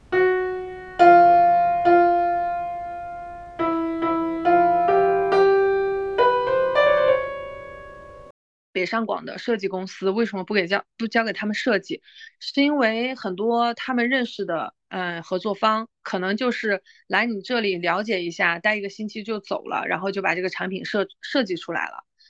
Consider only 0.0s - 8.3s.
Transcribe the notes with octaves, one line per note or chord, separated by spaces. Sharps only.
F#4
F4
F4
E4
E4
F4
G4
G4
B4
C5
D5
C#5
C5
C#5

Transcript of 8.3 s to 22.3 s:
北上广的设计公司为什么不给交不交给他们设计？是因为很多他们认识的嗯合作方可能就是来你这里了解一下，待一个星期就走了，然后就把这个产品设设计出来了。